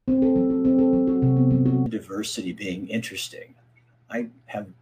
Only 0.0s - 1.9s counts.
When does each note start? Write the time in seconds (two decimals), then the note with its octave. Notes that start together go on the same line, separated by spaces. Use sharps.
0.08 C4
0.22 A4
0.36 F#3
0.50 F#4
0.65 C4
0.79 A4
0.93 F#3
1.07 F#4
1.22 C3
1.37 B3
1.51 F#3
1.66 F#4